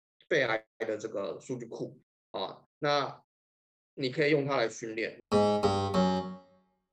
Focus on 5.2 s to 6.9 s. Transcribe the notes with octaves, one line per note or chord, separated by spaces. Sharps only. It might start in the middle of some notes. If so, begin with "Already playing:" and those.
G#2
G2
F#2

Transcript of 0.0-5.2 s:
肺癌的这个数据库啊，那你可以用它来训练。